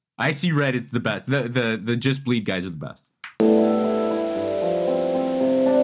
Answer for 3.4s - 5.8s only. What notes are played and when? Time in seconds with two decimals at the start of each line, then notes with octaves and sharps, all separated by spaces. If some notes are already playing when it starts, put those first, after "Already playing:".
Already playing: A2 G3 B3 D4 A4
3.58 E4
3.84 E4
4.11 E4
4.36 G2
4.62 F3
4.87 C4
5.15 C4
5.40 C3
5.66 D4